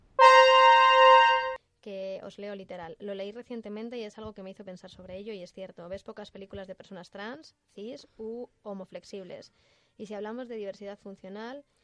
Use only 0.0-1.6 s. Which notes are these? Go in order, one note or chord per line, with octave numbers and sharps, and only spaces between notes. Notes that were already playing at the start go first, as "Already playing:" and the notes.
C5 A#5